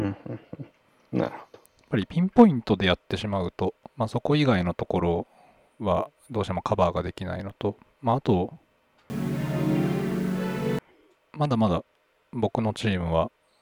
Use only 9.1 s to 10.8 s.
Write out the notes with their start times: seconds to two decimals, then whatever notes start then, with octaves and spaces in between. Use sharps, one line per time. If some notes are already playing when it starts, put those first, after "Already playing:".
Already playing: D#2 C#3 F#3 A3
9.31 D#4 F4
9.65 F4 G4
10.32 A4 B4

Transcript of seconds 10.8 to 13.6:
まだまだ僕のチームは、